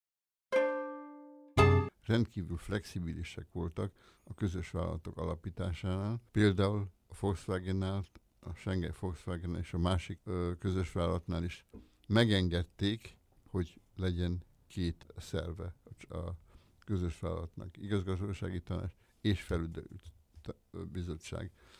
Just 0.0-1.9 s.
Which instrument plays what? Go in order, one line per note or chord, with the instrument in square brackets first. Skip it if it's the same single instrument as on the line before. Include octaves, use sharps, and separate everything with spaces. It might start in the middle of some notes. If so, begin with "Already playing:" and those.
[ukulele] D4 C5
[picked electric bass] F#2 C3 [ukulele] D4 G#4 A5